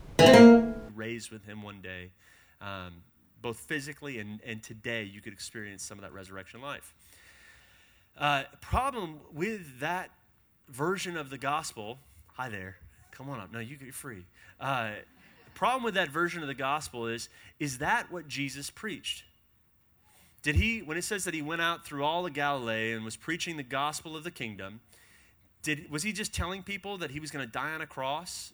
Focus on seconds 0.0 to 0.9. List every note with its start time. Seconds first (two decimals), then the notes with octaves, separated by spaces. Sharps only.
0.19 E3
0.26 C4
0.33 A#3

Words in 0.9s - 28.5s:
raised with Him one day, um, both physically and, and today you could experience some of that resurrection life. Uh, problem with that version of the gospel Hi there. Come on up. No, you get free. Uh, the problem with that version of the gospel is is that what Jesus preached? Did he, when it says that he went out through all of Galilee and was preaching the gospel of the kingdom, did, was he just telling people that he was going to die on a cross